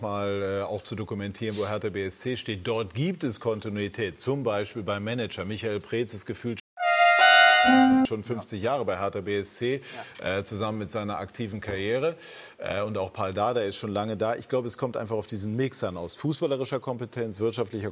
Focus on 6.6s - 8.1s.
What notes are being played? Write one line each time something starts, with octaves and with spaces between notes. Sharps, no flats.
D#5 F5
F#5
C4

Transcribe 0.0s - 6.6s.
mal äh, auch zu dokumentieren, wo Hertha BSC steht. Dort gibt es Kontinuität, zum Beispiel beim Manager. Michael Preetz ist gefühlt